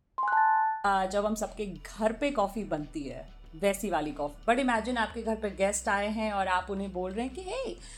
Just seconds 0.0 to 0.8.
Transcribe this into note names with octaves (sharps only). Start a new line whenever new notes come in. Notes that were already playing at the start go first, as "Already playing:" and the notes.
G#5 A5 C6 F#6 A6